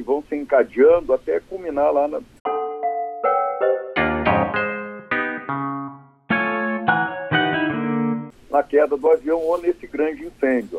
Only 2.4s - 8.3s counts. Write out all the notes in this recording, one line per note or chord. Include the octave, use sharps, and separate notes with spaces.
D4 A4 F#5 C6
F5
A#4 B4 C#5 F#5 G5
G4 B4 C5 D#5
D#2 A#3 D4 F4 F#5
F2 G#2 C#3 G4 C#5 D#5
G#3 C5
B3 D#4 G4
C#3
A3 F4 A4 C#5 G#5
E3 F#5 G#5 A#5 F#6
C#5
D#3 E3 G4 D#5 F#5
D#4 E4
D3 A#3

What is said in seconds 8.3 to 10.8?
na queda do avião ou nesse grande incêndio.